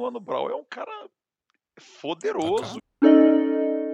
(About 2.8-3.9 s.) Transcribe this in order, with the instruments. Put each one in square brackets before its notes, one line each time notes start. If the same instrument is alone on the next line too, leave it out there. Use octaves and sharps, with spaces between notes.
[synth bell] C#4 D#4 A4 D5 D#5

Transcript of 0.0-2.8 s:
Mano Brown é um cara poderoso